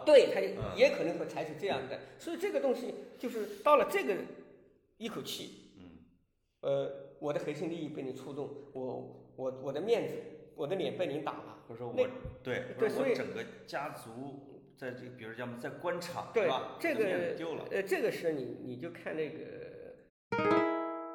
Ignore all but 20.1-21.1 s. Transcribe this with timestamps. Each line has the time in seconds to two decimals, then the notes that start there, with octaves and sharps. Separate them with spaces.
20.32 A#4
20.38 D#4
20.44 G#4
20.51 E4
20.57 E5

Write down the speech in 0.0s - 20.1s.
对，他也可能会采取这样的，所以这个东西就是到了这个一口气，嗯，呃，我的核心利益被你触动，我我我的面子，我的脸被你打了，或者说我对对，所以整个家族在这，比如讲在官场，对吧？这个丢了，呃，这个是你你就看那个。